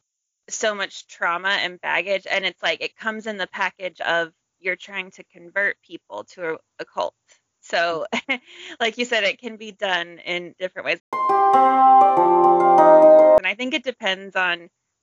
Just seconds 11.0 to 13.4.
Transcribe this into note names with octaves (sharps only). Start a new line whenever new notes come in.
C6
G4
C4
D5
F3
C4
F5
D#4
D#4
C5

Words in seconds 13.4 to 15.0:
And I think it depends on